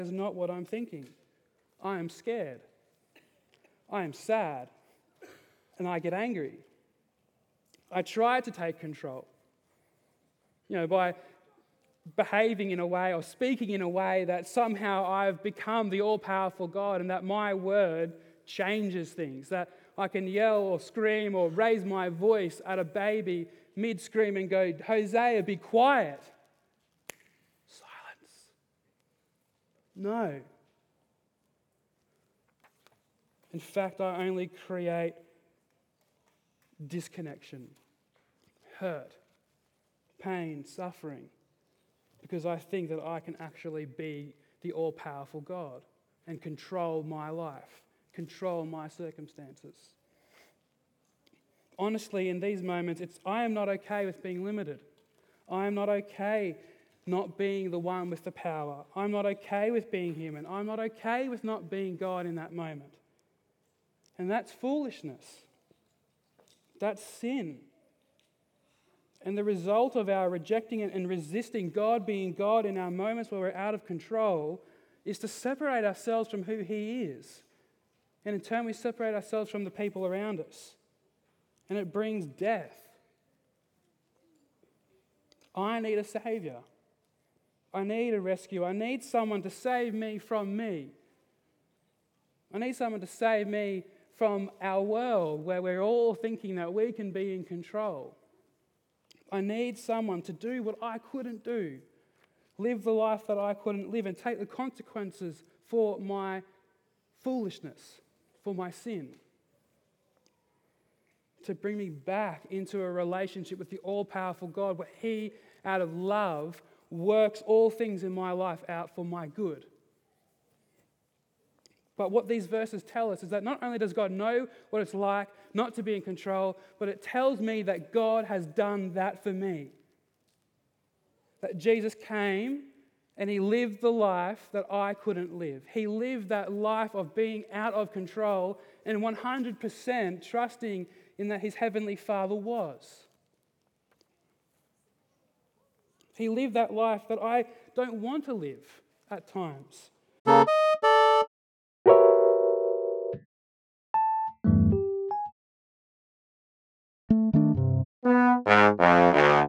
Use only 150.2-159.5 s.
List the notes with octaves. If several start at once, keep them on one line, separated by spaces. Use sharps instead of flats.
C#3 A#3 A4
D#5
A4 D5
F#4 G4 A#4 B4 C#5 E5
A5
E2 G2 E3 G3 A3
G4
G#5
A3
D#3 A3 D4
G2 C3
B3
G#2
F2
D2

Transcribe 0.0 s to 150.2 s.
is not what I'm thinking. I am scared. I am sad. And I get angry. I try to take control. You know, by behaving in a way or speaking in a way that somehow I've become the all powerful God and that my word changes things. That I can yell or scream or raise my voice at a baby mid scream and go, Hosea, be quiet. Silence. No. In fact, I only create disconnection, hurt, pain, suffering, because I think that I can actually be the all powerful God and control my life, control my circumstances. Honestly, in these moments, it's, I am not okay with being limited. I am not okay not being the one with the power. I'm not okay with being human. I'm not okay with not being God in that moment. And that's foolishness. That's sin. And the result of our rejecting and resisting God being God in our moments where we're out of control is to separate ourselves from who He is. And in turn, we separate ourselves from the people around us. And it brings death. I need a Savior. I need a rescue. I need someone to save me from me. I need someone to save me from our world where we're all thinking that we can be in control. I need someone to do what I couldn't do, live the life that I couldn't live, and take the consequences for my foolishness, for my sin. To bring me back into a relationship with the all powerful God where He, out of love, works all things in my life out for my good. But what these verses tell us is that not only does God know what it's like not to be in control, but it tells me that God has done that for me. That Jesus came and he lived the life that I couldn't live. He lived that life of being out of control and 100% trusting in that his heavenly Father was. He lived that life that I don't want to live at times,